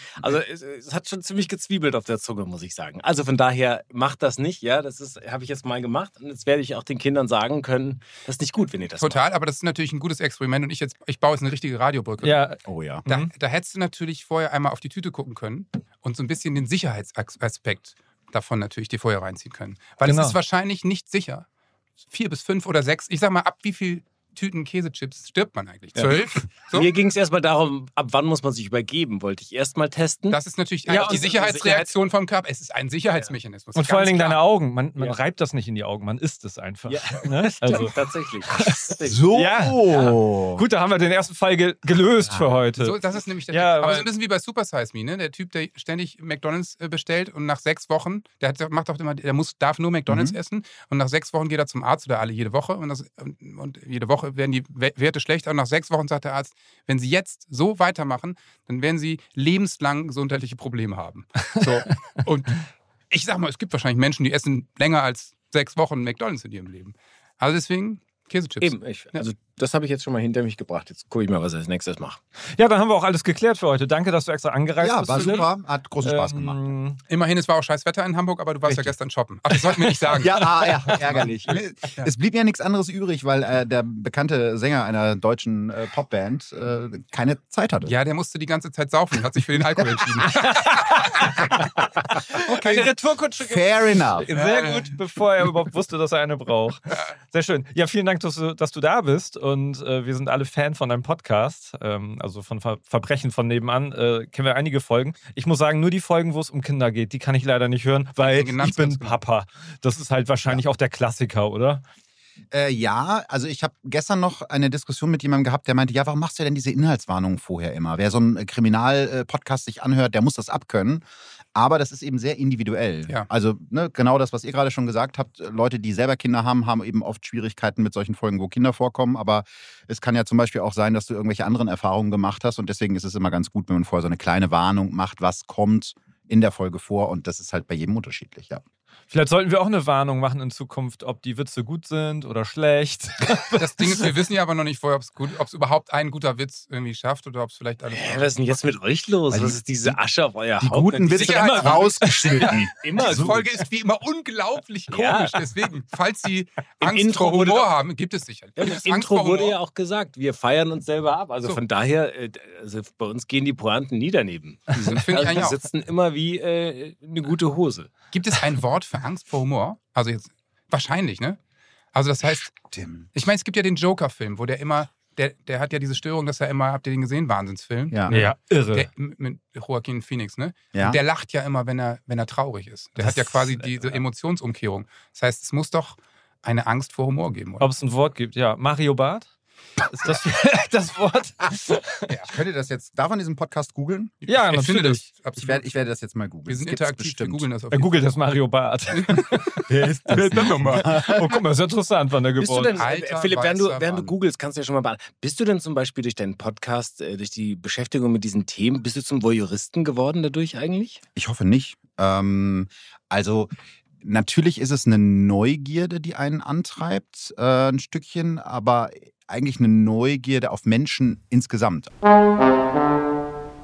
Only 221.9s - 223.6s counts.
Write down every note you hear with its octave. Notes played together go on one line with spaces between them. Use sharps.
G#3
C3
D3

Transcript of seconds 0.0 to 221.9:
Also es, es hat schon ziemlich gezwiebelt auf der Zunge, muss ich sagen. Also von daher macht das nicht, ja. Das ist, habe ich jetzt mal gemacht und jetzt werde ich auch den Kindern sagen können, das ist nicht gut, wenn ihr das Total, aber das ist natürlich ein gutes Experiment und ich jetzt, ich baue jetzt eine richtige Radiobrücke. Ja, oh ja. Da, Mhm. da hättest du natürlich vorher einmal auf die Tüte gucken können und so ein bisschen den Sicherheitsaspekt davon natürlich dir vorher reinziehen können. Weil Genau. es ist wahrscheinlich nicht sicher. Vier bis fünf oder sechs, ich sag mal, ab wie viel Tüten Käsechips stirbt man eigentlich? Ja. Zwölf? So? Mir ging es erstmal darum, ab wann muss man sich übergeben, wollte ich erstmal testen. Das ist natürlich Ja, die Sicherheitsreaktion vom Körper. Es ist ein Sicherheitsmechanismus. und vor allen Dingen deine Augen. Man, man Ja. reibt das nicht in die Augen, man isst es einfach. Ja. Ne? Also, tatsächlich. So. Ja. gut, da haben wir den ersten Fall ge gelöst für heute. So, das ist nämlich der Ja. Aber so ein bisschen wie bei Super Size Me, ne? Der Typ, der ständig McDonalds äh, bestellt und nach sechs Wochen, der hat, macht auch immer, der muss, darf nur McDonalds Mhm. essen und nach sechs Wochen geht er zum Arzt oder alle jede Woche und, das, und, und jede Woche werden die We- Werte schlechter und nach sechs Wochen sagt der Arzt, wenn Sie jetzt so weitermachen, dann werden Sie lebenslang gesundheitliche Probleme haben. So. und ich sag mal, es gibt wahrscheinlich Menschen, die essen länger als sechs Wochen McDonalds in ihrem Leben. Also deswegen Käsechips. Eben, ich, also das habe ich jetzt schon mal hinter mich gebracht. Jetzt gucke ich mal, was ich als nächstes mache. Ja, dann haben wir auch alles geklärt für heute. Danke, dass du extra angereist Ja, bist. war Philipp. super. Hat großen Spaß Ähm, gemacht. Immerhin, es war auch scheiß Wetter in Hamburg, aber du warst ja Richtig. gestern shoppen. Ach, das sollten wir nicht sagen. Ja, ah, ja, ärgerlich. Es blieb ja nichts anderes übrig, weil äh, der bekannte Sänger einer deutschen äh, Popband äh, keine Zeit hatte. Ja, der musste die ganze Zeit saufen und hat sich für den Alkohol entschieden. Eine Retourkutsche Fair enough. Sehr gut, bevor er überhaupt wusste, dass er eine braucht. Sehr schön. Ja, vielen Dank, dass du, dass du da bist. Und äh, wir sind alle Fan von deinem Podcast. Ähm, also von Ver Verbrechen von nebenan. Äh, kennen wir einige Folgen. Ich muss sagen, nur die Folgen, wo es um Kinder geht, die kann ich leider nicht hören, weil ich bin ganz genau. Papa. Das ist halt wahrscheinlich auch der Klassiker, oder? Äh, ja, also ich habe gestern noch eine Diskussion mit jemandem gehabt, der meinte, ja, warum machst du denn diese Inhaltswarnungen vorher immer? Wer so einen Kriminal-Podcast sich anhört, der muss das abkönnen. Aber das ist eben sehr individuell. Ja. Also ne, genau das, was ihr gerade schon gesagt habt. Leute, die selber Kinder haben, haben eben oft Schwierigkeiten mit solchen Folgen, wo Kinder vorkommen. Aber es kann ja zum Beispiel auch sein, dass du irgendwelche anderen Erfahrungen gemacht hast. Und deswegen ist es immer ganz gut, wenn man vorher so eine kleine Warnung macht, was kommt in der Folge vor. Und das ist halt bei jedem unterschiedlich, ja. Vielleicht sollten wir auch eine Warnung machen in Zukunft, ob die Witze gut sind oder schlecht. Das Ding ist, wir wissen ja aber noch nicht vorher, ob es gut, ob es überhaupt ein guter Witz irgendwie schafft oder ob es vielleicht alles. Hä, was ist denn jetzt mit euch los? Weil Was die- ist diese Asche auf euer Die Haupt? guten Witze immer rausgeschnitten. immer Diese. Folge ist wie immer unglaublich Ja. komisch. Deswegen, falls Sie Angst Intro vor Humor doch- haben, gibt es sicher. Ja, Im Angst Intro wurde ja auch gesagt, wir feiern uns selber ab. Also So. von daher, äh, also bei uns gehen die Pointen nie daneben. Die sind, also, die sitzen immer wie äh, eine gute Hose. Gibt es ein Wort für Angst vor Humor? Also jetzt wahrscheinlich, ne? Also das heißt, Stimmt. ich meine, es gibt ja den Joker-Film, wo der immer, der, der hat ja diese Störung, dass er immer, habt ihr den gesehen, Wahnsinnsfilm? Ja. Ja, irre. Der, mit Joaquin Phoenix, ne? Ja. Und der lacht ja immer, wenn er, wenn er traurig ist. Der Das hat ja quasi diese äh, Emotionsumkehrung. Das heißt, es muss doch eine Angst vor Humor geben, oder? Ob es ein Wort gibt, ja. Mario Bart? Ist das das Wort? Ich könnte das jetzt, darf man diesen Podcast googeln? Ja, ich finde natürlich. das. Ich werde, ich werde das jetzt mal googeln. wir sind gibt's interaktiv, wir bestimmt. googeln das auf Er googelt das Mario Bart. Wer ist das? Wer ist das nochmal? Oh, guck mal, ist interessant, wann der du geboren ist. Alter, Philipp, während du, während du googelst, kannst du ja schon mal beantworten. Bist du denn zum Beispiel durch deinen Podcast, äh, durch die Beschäftigung mit diesen Themen, bist du zum Voyeuristen geworden dadurch eigentlich? Ich hoffe nicht. Ähm, also natürlich ist es eine Neugierde, die einen antreibt, äh, ein Stückchen, aber eigentlich eine Neugierde auf Menschen insgesamt.